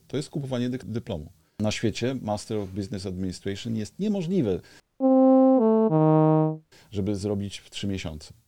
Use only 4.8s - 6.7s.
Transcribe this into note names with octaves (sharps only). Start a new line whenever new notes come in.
C4
A3
D#3